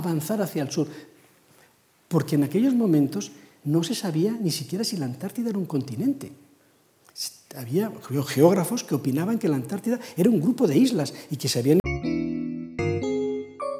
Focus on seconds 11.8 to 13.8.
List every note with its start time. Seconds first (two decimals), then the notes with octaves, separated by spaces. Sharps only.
11.84 C#2 C#3 F4 C#7
12.02 E3 B3 D4 E4
12.79 G2 D3 D#3 F4 A#4 C7
13.02 C4 G#4
13.60 C#5 D5 C#6 D6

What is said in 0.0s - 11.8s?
avanzar hacia el sur, porque en aquellos momentos no se sabía ni siquiera si la Antártida era un continente había geógrafos que opinaban que la Antártida era un grupo de islas y que se habían